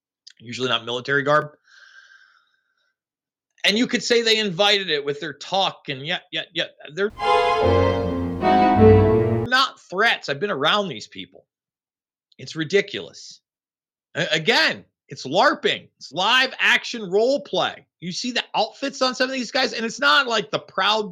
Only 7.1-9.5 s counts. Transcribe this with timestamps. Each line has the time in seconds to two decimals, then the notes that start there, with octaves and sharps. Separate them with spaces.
7.21 G#4 A4 B4 F5 G#5 C6
7.59 F#2 A#2 C5
8.02 F2
8.42 G#3 C4 D#4 E4 F#4
8.75 B1 G2 A3 E4
9.06 A#2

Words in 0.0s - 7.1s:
usually not military garb. And you could say they invited it with their talk, and yet, yet, yet, they're